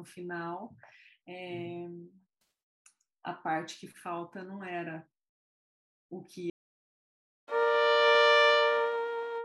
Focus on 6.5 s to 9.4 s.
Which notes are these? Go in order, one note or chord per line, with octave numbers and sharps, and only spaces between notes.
A#4 D5